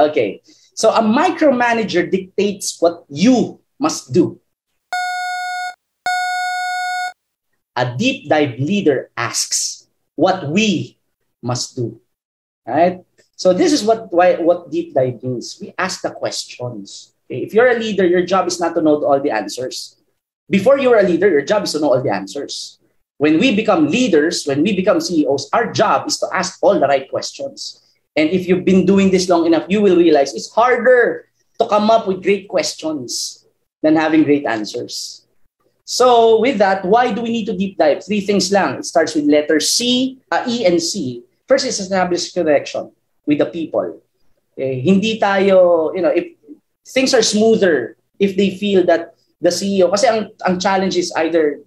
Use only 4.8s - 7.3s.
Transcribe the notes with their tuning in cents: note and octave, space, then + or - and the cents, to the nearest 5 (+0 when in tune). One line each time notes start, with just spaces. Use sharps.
F#5 -35
F#5 -30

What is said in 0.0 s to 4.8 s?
Okay. So a micromanager dictates what you must do.